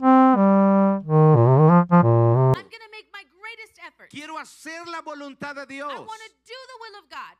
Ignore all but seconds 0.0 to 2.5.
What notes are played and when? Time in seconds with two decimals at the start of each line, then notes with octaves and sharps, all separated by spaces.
0.03 C4
0.36 G3
1.03 D#3
1.36 A#2
1.47 C3
1.59 D#3
1.69 F3
1.91 F3
2.03 A#2
2.36 C3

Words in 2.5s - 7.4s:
I'm going to make my greatest effort. Quiero hacer la voluntad de Dios. I want to do the will of God.